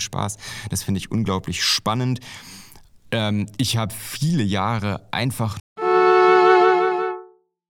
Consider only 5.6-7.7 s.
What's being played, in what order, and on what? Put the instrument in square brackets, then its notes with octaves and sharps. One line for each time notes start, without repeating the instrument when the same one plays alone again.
[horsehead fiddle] F#4 A4